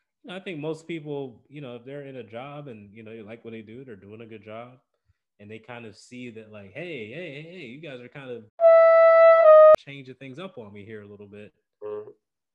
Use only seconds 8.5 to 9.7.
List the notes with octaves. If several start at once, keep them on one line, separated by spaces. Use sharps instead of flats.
E5
D#5